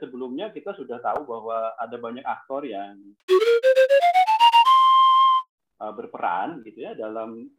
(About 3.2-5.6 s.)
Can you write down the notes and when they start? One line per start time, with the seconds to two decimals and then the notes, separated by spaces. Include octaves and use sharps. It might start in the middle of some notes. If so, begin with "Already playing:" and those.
3.29 F#4
3.40 A4
3.45 A#4
3.63 C5
3.76 C5
3.89 C#5
4.01 F5
4.14 F#5
4.27 A5
4.39 A#5
4.53 A#5
4.65 C6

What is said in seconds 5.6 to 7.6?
uh, berperan gitu ya dalam